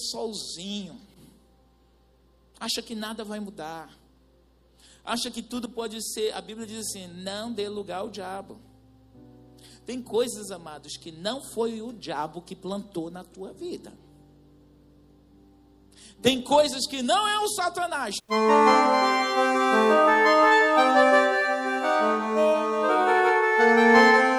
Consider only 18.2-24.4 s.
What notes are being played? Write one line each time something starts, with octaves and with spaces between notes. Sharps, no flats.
A3 C6
D4 A#5
C4 C6
C4
C6
G4
G4
C4
G4
A3
D#4
A4
D#4 C6
A4
A5
D#4
C4 G5
C4 D5
G4 D5
G4 D5
C4
G4
D#4 F#5
A3
A3
D#4 D#5
A3
D#4
C5
F#4 A#4
A4 A#4
A4 A#4
A4
A#3 F#5
A4 G5
C4 C6
C4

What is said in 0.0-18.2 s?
solzinho. Acha que nada vai mudar. Acha que tudo pode ser. A Bíblia diz assim: não dê lugar ao diabo. Tem coisas, amados, que não foi o diabo que plantou na tua vida. Tem coisas que não é o Satanás